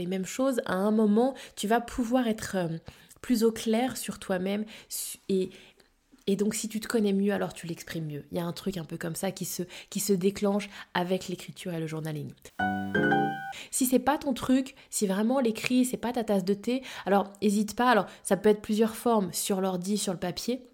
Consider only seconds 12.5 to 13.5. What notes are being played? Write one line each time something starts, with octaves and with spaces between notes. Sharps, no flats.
G2 F#5 F#6
D3 F3 G#3 G6
F#6
G5 G6